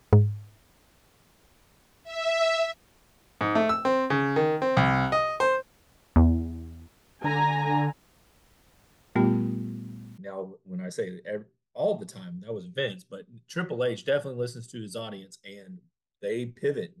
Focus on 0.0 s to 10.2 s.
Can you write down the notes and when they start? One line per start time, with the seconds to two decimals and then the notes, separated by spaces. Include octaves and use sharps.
0.13 G#2
2.04 E5
3.41 G#2
3.55 A3
3.69 E6
3.85 C4
4.10 C#3
4.36 D#3
4.62 C4
4.77 C2
5.12 D#5
5.40 C5
6.16 E2
7.24 D3 G#5 A#5
9.16 A#2 G3 A3 B3 F4 G4